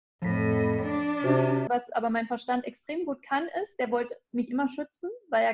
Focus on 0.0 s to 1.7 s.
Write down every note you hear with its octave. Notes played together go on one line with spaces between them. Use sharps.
F2 A2 F3 B6
D4
C3 C#4 F#4 C5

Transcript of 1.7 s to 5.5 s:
Was aber mein Verstand extrem gut kann, ist, der wollte mich immer schützen, weil er